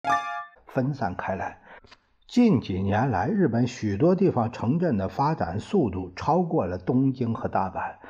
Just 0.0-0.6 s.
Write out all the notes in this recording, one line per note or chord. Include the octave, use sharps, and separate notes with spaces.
F5 G#5 D6 A6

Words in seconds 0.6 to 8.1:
分散开来。近几年来，日本许多地方城镇的发展速度超过了东京和大阪。